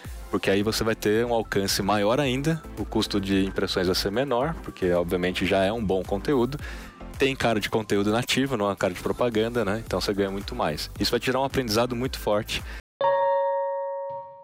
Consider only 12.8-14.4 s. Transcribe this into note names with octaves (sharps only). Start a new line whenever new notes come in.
C#5 A#5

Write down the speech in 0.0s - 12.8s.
Porque aí você vai ter um alcance maior ainda, o custo de impressões vai ser menor, porque obviamente já é um bom conteúdo, tem cara de conteúdo nativo, não é cara de propaganda, né? Então você ganha muito mais. Isso vai te gerar um aprendizado muito forte